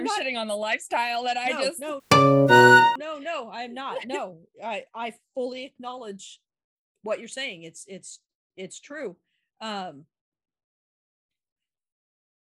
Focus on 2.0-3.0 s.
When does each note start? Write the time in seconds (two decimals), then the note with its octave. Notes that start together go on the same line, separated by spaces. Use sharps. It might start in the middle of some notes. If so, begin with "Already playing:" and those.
2.11 C#3 D5
2.49 B2 A#5 F#6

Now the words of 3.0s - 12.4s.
no, no. I'm not. No, I I fully acknowledge what you're saying. It's it's it's true. Um